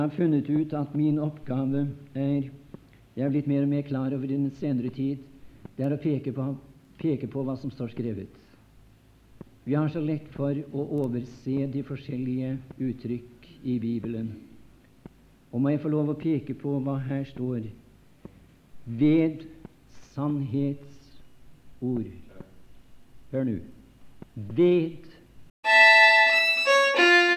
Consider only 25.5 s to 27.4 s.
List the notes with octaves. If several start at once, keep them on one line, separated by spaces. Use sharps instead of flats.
E5 A5
E6
C#5
F4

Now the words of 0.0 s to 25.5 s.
har funnet ut at min oppgave er Jeg er blitt mer og mer klar over i den senere tid. Det er å peke på, peke på hva som står skrevet. Vi har så lett for å overse de forskjellige uttrykk i Bibelen. Og må jeg få lov å peke på hva her står ved sannhetsord. Hør nå. Ved